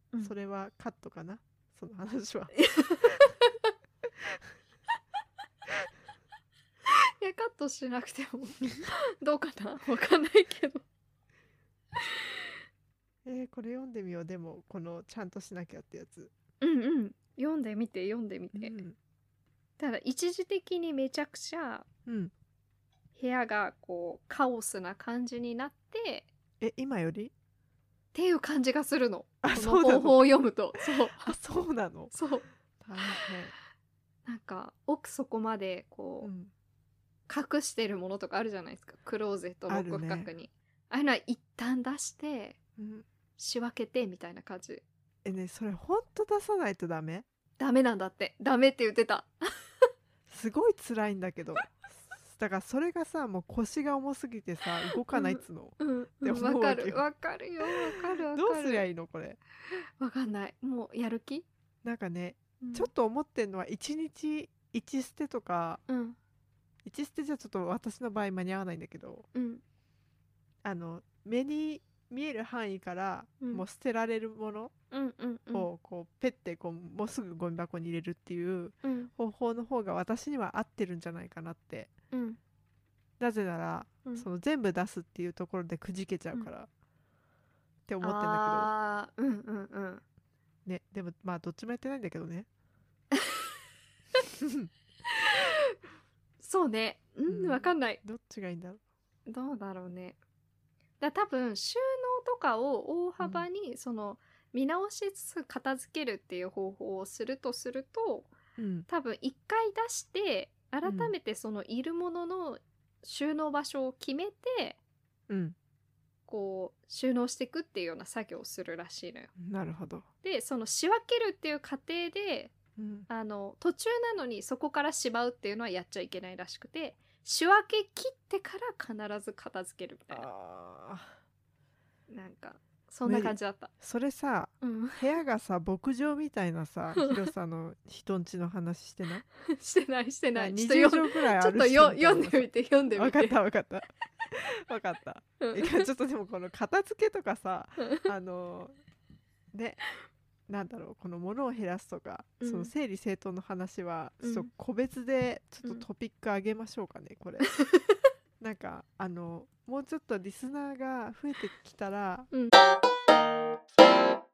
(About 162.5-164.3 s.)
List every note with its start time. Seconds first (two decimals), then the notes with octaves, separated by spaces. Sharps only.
162.53 F#3 G4 E5 A#5
162.83 B4
163.08 D#3 A#3 D#5
163.79 F3 G3 A#3 C4 E4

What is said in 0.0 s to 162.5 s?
うん。それはカットかな、その話は。いやカットしなくても。どうかな？わかんないけど。えーこれ読んでみよう。でもこのちゃんとしなきゃってやつ、うんうん。読んでみて読んでみて、うん。ただ一時的にめちゃくちゃうん、部屋がこうカオスな感じになってえ今より？っていう感じがするの。あこそうなの？の方法を読むと。そう。あそうなの？そう。大なんか奥底まで変、こう、うん、隠してるものとかあるじゃないですか。クローゼットの奥深くに。あ,、あいうのは一旦出してうん、仕分けてみたいな感じ。えねそれほんと出さないとダメ？ダメなんだって。ダメって言ってた。すごい辛いんだけどだからそれがさもう腰が重すぎてさ 動かないっつうの、うん。って思うわかわけよる。わかるよ。わかるわかる。どうすりゃいいのこれ？わかんない。もうやる気、なんかね、うん。ちょっと思ってんのは1日1捨てとかうん。1捨てじゃちょっと私の場合間に合わないんだけどうん。あの目に見える範囲からうん。もう捨てられるものうんうんうん。をこうペッてこうもうすぐゴミ箱に入れるっていううん。方法の方が私には合ってるんじゃないかなってうん。なぜなら、うん。その全部出すっていうところでくじけちゃうから、って思ってんだあーうんうんうん。けどねでもまあどっちもやってないんだけどね。そうね。ううん。んわかんない。どっちがいいんだろう。どうだろうね。だ多分収納とかを大幅にその見直しつつ片付けるっていう方法をするとするとうん。多分一回出して改めてそのいるものの収納場所を決めて、うん。こう収納していくっていうような作業をするらしいのよ。なるほど、でその仕分けるっていう過程でうん、あの途中なのにそこからしまうっていうのはやっちゃいけないらしくて仕分け切ってから必ず片付けるみたいな。なんかそんな感じだった。それさうん、部屋がさ牧場みたいなさ 広さの人んちの話 してない？してないしてない。ちょっと20よ畳ぐらいちょっと読んでみて読んでみて。わかったわかった。わかった。うちょっとでもこの片付けとかさあのねなんだろうこの物を減らすとか、うん。その整理整頓の話はうん。ちょっと個別でちょっとトピック上げましょうかねこれなんかあのもうちょっとリスナーが増えてきたら、うん。